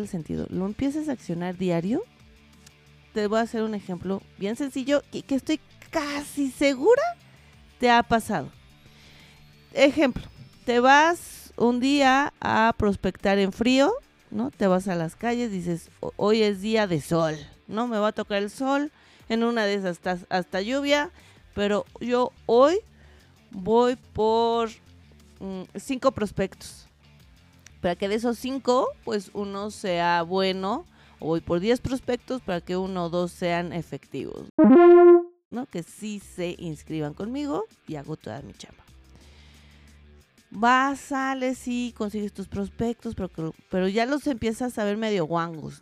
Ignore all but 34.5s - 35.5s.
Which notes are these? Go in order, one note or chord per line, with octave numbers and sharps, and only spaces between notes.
D#4
G#3
C4
F4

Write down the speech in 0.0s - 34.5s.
el sentido, lo empiezas a accionar diario, te voy a hacer un ejemplo bien sencillo y que estoy casi segura te ha pasado. Ejemplo, te vas un día a prospectar en frío, ¿no? Te vas a las calles, dices, hoy es día de sol, ¿no? Me va a tocar el sol, en una de esas hasta, hasta lluvia, pero yo hoy voy por mm, cinco prospectos. Para que de esos cinco, pues uno sea bueno, o voy por diez prospectos para que uno o dos sean efectivos,